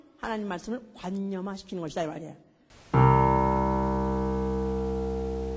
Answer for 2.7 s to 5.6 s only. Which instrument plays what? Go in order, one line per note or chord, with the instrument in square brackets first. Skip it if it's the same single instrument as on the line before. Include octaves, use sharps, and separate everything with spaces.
[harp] C2 F6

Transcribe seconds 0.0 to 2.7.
하나님 말씀을 관념화시키는 것이다 이 말이에요.